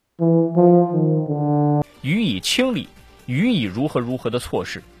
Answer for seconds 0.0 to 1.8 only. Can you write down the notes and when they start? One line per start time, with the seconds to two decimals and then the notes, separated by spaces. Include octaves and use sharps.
0.20 E3
0.56 F3
0.92 D#3
1.28 D3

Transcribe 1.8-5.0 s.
予以清理、予以如何如何的措施。